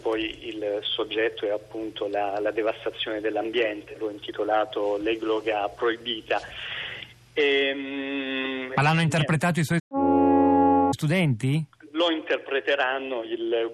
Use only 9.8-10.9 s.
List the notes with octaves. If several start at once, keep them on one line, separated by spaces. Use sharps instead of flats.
F2 F3 C#4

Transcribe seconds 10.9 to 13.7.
studenti? Lo interpreteranno il